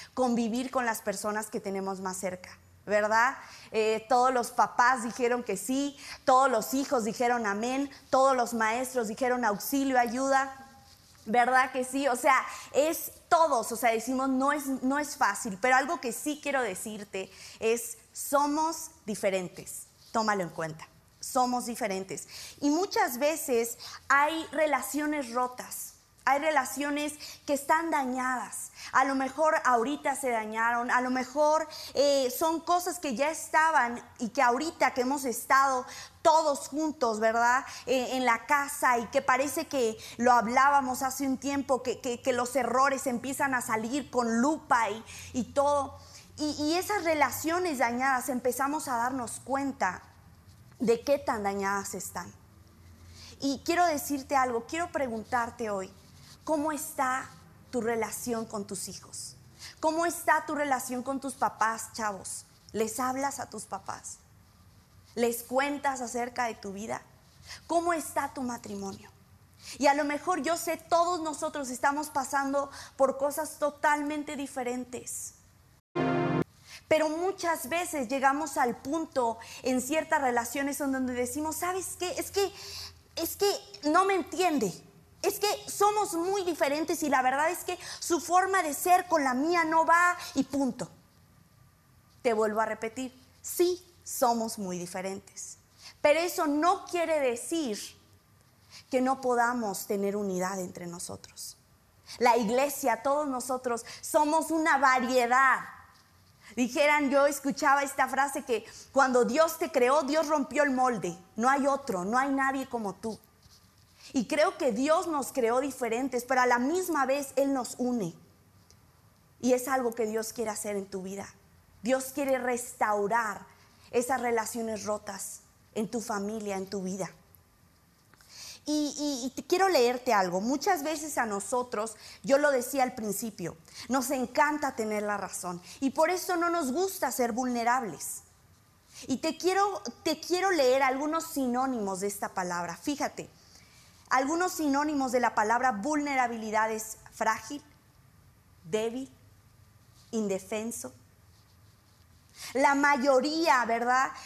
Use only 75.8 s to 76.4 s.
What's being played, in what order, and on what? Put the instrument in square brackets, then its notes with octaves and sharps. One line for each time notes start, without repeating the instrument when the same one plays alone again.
[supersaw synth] F2 C3 D#3 F4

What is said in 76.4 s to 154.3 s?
Pero muchas veces llegamos al punto en ciertas relaciones donde decimos, ¿sabes qué? Es que, es que no me entiende es que somos muy diferentes y la verdad es que su forma de ser con la mía no va y punto. Te vuelvo a repetir, sí, somos muy diferentes. Pero eso no quiere decir que no podamos tener unidad entre nosotros. La iglesia, todos nosotros, somos una variedad. Dijeran, yo escuchaba esta frase que cuando Dios te creó, Dios rompió el molde. No hay otro, no hay nadie como tú. Y creo que Dios nos creó diferentes, pero a la misma vez Él nos une. Y es algo que Dios quiere hacer en tu vida. Dios quiere restaurar esas relaciones rotas en tu familia, en tu vida. Y, quiero leerte algo. Muchas veces a nosotros, yo lo decía al principio, nos encanta tener la razón. Y por eso no nos gusta ser vulnerables. Y te quiero, te quiero leer algunos sinónimos de esta palabra. Fíjate, algunos sinónimos de la palabra vulnerabilidad es frágil, débil, indefenso. La mayoría, ¿verdad?